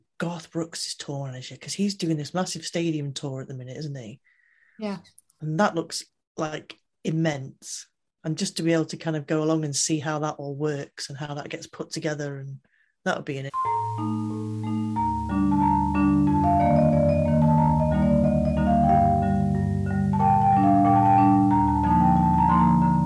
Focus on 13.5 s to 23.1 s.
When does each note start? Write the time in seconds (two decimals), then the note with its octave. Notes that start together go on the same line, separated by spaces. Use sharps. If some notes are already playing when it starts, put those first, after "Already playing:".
13.54 C6
13.65 A2 A#5
13.98 A3 D#4
14.31 A2
14.63 A3 D#4
14.96 D#2 A#5
15.29 D3 G3 D4
15.51 A5
15.61 D#2 A#5
15.94 D3 G3 D4
16.27 F2 A5
16.44 F5
16.60 D#3 A#3 D5
16.76 D#5
16.93 F2 D5
17.09 D#5
17.26 D#3 A#3
17.42 A5
17.58 D2 A#5
17.80 D#5
17.91 D3 G3 A#3 D#4
18.02 D5
18.23 D2 D#5
18.45 D#5
18.57 D3 G3 A#3 D#4
18.67 F5
18.83 G5
18.89 G2 F5
19.22 D3 G3
19.55 G2
19.87 D3 G3
20.13 A5
20.20 A#2 G5
20.42 G5
20.52 G3 D4
20.63 F5
20.85 A#2 G5
20.96 A5
21.06 G5
21.18 G3 D4
21.51 D#2 A#5
21.68 A5
21.84 D3 F3 A#3 D#4 A5
22.00 G5
22.16 D#2 A5
22.34 A5
22.38 A#5
22.49 D3 F3 A#3 D#4 C6
22.60 A#5
22.82 D3 A#5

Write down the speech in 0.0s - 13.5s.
Garth Brooks is tour manager because he's doing this massive stadium tour at the minute, isn't he? Yeah. And that looks like immense. And just to be able to kind of go along and see how that all works and how that gets put together, and that would be an mm.